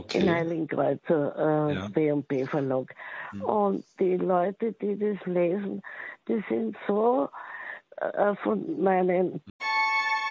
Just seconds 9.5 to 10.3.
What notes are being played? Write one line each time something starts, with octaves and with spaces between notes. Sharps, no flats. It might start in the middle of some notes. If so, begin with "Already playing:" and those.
A5 C#6